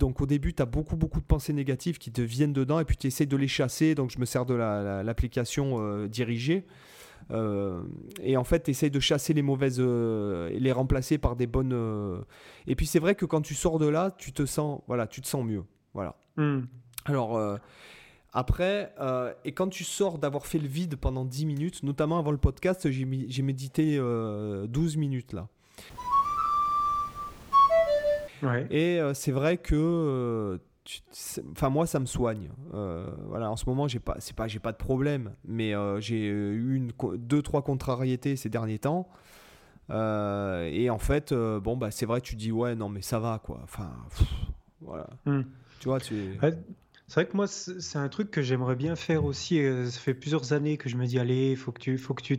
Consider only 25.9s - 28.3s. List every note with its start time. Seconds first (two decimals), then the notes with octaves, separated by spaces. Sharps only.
25.98 B5
26.11 C#6
26.24 D6
26.37 E6
26.42 D6
27.53 C#6
27.70 E5
27.86 D5
28.04 D5